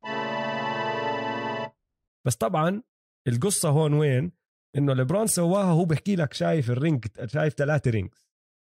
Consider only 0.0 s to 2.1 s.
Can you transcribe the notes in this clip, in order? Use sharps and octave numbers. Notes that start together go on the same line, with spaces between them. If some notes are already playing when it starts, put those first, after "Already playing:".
A#2 C#3 A3 A5 B5